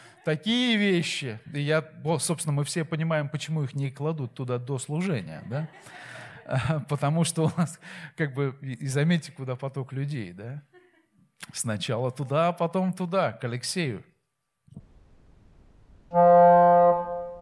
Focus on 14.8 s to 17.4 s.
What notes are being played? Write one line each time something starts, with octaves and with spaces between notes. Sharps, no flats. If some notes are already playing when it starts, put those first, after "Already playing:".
F3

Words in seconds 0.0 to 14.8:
такие вещи. И я, собственно, мы все понимаем, почему их не кладут туда до служения, да? Потому что у нас, как бы, и заметьте, куда поток людей, да? Сначала туда, а потом туда, к Алексею.